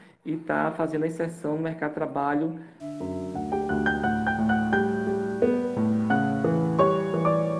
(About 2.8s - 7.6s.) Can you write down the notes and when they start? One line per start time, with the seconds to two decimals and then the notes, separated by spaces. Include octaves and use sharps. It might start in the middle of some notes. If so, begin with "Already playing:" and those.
Already playing: D3 E5
3.00 F#2
3.35 D2 F#5
3.52 G4 G5
3.69 D2 F#5 F#6
3.86 G5 G6
4.04 A2 F#5 F#6
4.27 G5 G6
4.38 A2
4.49 F#5 F#6
4.72 G3 G5 G6
5.07 G3
5.42 B3
5.77 A2
6.10 C#3 F#5 F#6
6.44 E3
6.79 G3 C#5 C#6
7.14 E3
7.25 D5 D6